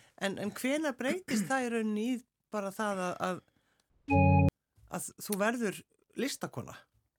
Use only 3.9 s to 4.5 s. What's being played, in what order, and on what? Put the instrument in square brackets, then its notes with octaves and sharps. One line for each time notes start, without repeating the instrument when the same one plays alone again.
[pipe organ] F#2 D3 F#3 G#5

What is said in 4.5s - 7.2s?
að þú verður listakona?